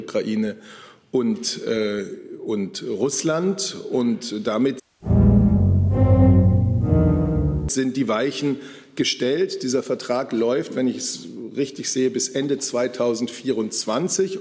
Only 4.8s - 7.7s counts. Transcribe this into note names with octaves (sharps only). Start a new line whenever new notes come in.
A#1 E2 E3 G3 G#3
F#1
G#1 F#2 F#3 C4
A#1
B1 E2 D3 D#3
D2